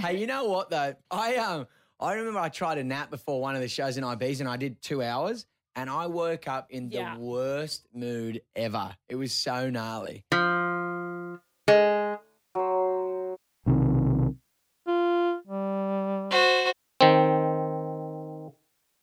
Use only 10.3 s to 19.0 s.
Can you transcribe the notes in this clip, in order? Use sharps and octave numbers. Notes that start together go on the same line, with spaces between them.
F3
G#3
F#3 C5
B1 C3 D#3
F4
G3
F#4 C5
D#3 C4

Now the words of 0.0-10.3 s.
Hey, you know what though? I um I remember I tried a nap before one of the shows in Ibiza and I did two hours and I woke up in the Yeah. worst mood ever. It was so gnarly.